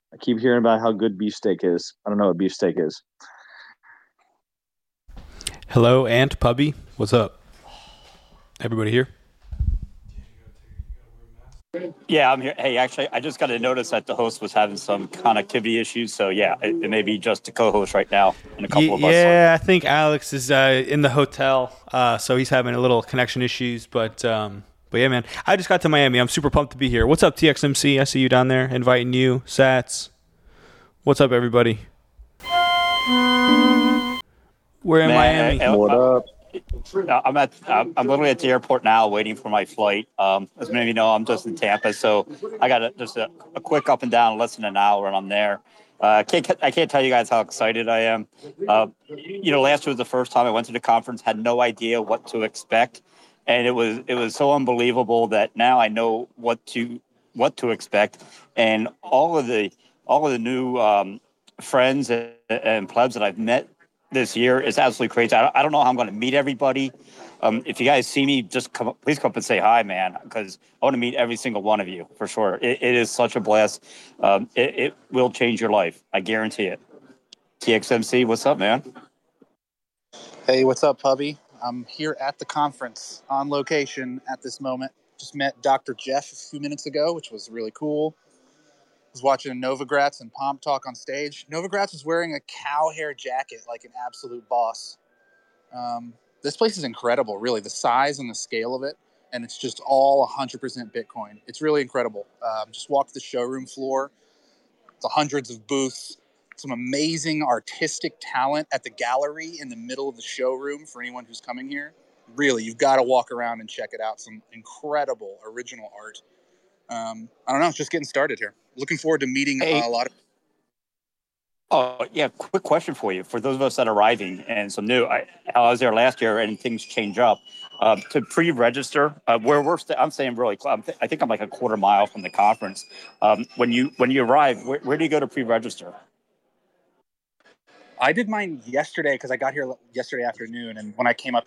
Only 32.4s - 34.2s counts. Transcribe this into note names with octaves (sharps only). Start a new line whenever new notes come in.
F5 C6
B3
A#3 D4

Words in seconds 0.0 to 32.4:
I keep hearing about how good beefsteak is. I don't know what beefsteak is. Hello, Aunt Pubby. What's up? Everybody here? Yeah, I'm here. Hey, actually, I just got a notice that the host was having some connectivity issues. So yeah, it, it may be just a co-host right now and a couple Ye- of us. yeah, I think Alex is uh, in the hotel, uh, so he's having a little connection issues. But um, but yeah, man, I just got to Miami. I'm super pumped to be here. What's up, TXMC? I see you down there, inviting you, Sats. What's up, everybody?